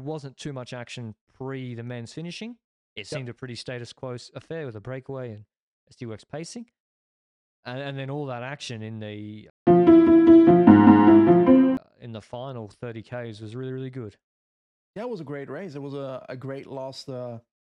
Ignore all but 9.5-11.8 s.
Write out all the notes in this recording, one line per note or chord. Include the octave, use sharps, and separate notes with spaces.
F3
E4
E4
E4
F3
G#2
G#2
E4
F3
C4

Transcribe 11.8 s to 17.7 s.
uh, in the final 30 Ks was really, really good. Yeah, it was a great race. It was a, a great last uh,